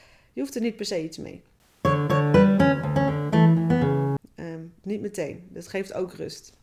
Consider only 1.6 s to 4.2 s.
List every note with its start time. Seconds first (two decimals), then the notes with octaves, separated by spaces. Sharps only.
1.85 D3 C#5
2.10 D3 C#5
2.34 G3 B4
2.59 D2 C#4
2.83 D2
2.96 C#4
3.08 D3
3.32 E3 A3
3.57 E3
3.70 B3
3.81 C#3